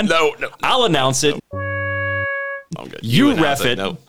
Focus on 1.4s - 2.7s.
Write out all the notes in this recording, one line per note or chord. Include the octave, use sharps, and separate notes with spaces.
G2 C#5